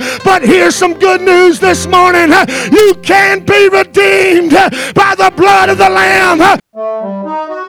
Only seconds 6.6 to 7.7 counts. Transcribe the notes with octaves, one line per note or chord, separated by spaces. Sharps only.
A3
G3
D#4
F#4